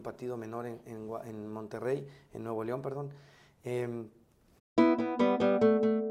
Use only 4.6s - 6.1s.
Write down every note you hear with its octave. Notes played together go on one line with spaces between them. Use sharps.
B3 E4
B3 E4
G3 B3
G3 B3
A3
A3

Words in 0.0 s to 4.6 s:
un partido menor en, en, en Monterrey, en Nuevo León, perdón. Em,